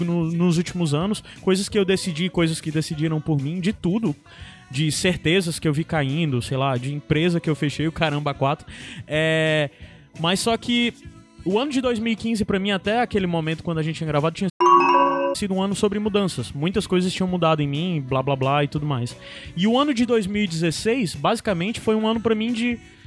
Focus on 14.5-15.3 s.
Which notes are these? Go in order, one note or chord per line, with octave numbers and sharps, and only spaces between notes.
F4 B5
C#6
C#4 A#5
B5
C#5
C#5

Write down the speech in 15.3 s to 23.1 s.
sido um ano sobre mudanças. Muitas coisas tinham mudado em mim, blá blá blá e tudo mais. E o ano de 2016, basicamente, foi um ano pra mim de